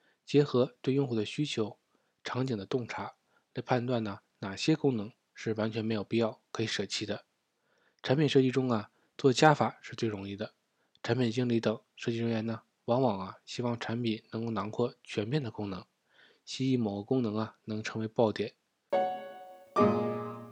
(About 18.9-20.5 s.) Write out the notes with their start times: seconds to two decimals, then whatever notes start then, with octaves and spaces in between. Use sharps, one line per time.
18.93 C#5 F#5
19.76 A#2 G#3 G#4 D#5 D6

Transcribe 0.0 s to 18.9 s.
结合对用户的需求。场景的洞察来判断呢，哪些功能是完全没有必要可以舍弃的。产品设计中啊，做加法是最容易的。产品经理等设计人员呢，往往啊希望产品能够囊括全面的功能，希冀某个功能啊能成为爆点，